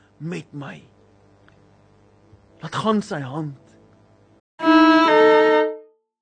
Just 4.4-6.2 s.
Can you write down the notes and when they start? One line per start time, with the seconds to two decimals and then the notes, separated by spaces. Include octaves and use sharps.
4.62 D#4 E4
5.07 D#4 A4